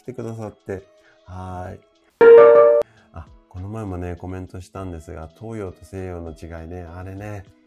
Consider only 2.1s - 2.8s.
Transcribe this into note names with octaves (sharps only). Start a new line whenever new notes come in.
A#4
D5
D5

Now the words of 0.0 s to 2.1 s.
来てくださって。はい。